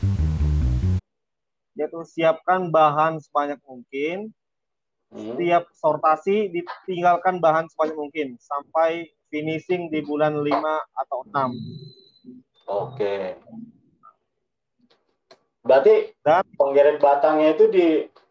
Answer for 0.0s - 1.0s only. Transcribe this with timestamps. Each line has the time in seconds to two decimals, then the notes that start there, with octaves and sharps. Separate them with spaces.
0.03 G2
0.19 D#2
0.40 D2
0.61 B1
0.83 F#2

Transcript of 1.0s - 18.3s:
yaitu siapkan bahan sebanyak mungkin Hmm, setiap sortasi ditinggalkan bahan sebanyak mungkin sampai finishing di bulan 5 atau 6. Oke. Berarti Dan penggerek batangnya itu di